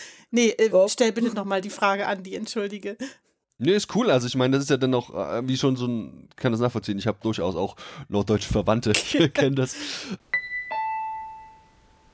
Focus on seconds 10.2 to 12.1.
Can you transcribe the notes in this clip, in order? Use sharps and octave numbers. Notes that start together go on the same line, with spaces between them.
B6
A5